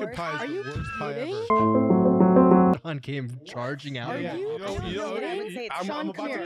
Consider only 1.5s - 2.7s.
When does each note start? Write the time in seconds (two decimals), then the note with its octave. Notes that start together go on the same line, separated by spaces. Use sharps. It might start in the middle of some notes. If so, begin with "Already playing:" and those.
Already playing: A3 C6
1.59 A2
1.75 C4
1.90 F#3
2.05 C4
2.20 F#3
2.36 C4
2.51 F#3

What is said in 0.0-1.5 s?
Pumpkin pie is Are the you worst pie kidding? ever.